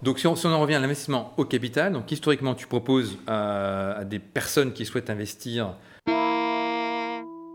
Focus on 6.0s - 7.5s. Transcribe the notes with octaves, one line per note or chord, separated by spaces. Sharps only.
A#3 E4